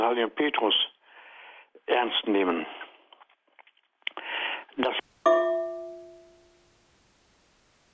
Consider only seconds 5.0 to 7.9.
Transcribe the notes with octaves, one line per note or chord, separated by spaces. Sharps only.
F4 E5 D6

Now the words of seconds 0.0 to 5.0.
heiligen Petrus ernst nehmen. Das